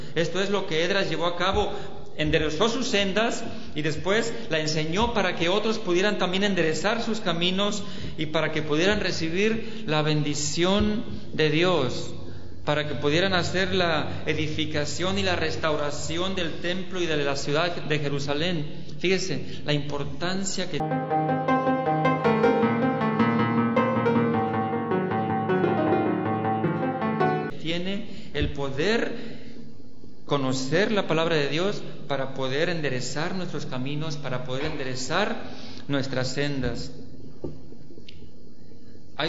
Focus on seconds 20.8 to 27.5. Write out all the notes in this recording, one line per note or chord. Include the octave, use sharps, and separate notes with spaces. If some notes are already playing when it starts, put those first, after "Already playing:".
Already playing: D#3 A3
C4
D#3
C4
C4 C5
C4
D#3
C4 C5
A3 A#4
C4 A#4
A#2
C4
A3
A#2
A#2
A#2
A#2 C5
A#2
A#4
A#2
A2
A2
A#3
F#3
A2
A2
F#3 F#4
F4
A2
D#4
A2
F4
F#3
A2
A2
F3
C4
A3
A3 F#4